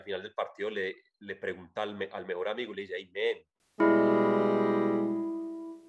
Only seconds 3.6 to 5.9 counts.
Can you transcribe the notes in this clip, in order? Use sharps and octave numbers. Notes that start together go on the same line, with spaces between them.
B2 G3 G#3 E4